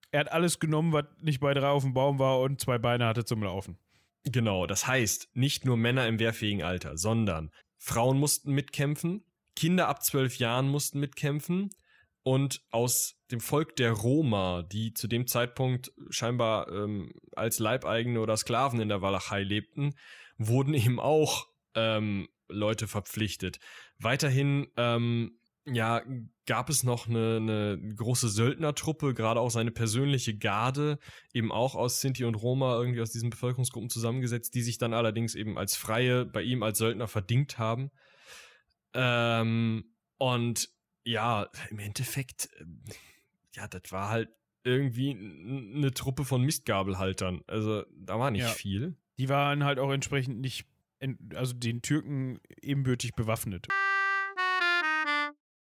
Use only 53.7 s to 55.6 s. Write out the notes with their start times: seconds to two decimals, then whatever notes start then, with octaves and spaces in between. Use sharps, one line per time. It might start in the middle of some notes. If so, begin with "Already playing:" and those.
Already playing: G4
54.38 F#4
54.61 F4
54.82 D#4
55.05 D4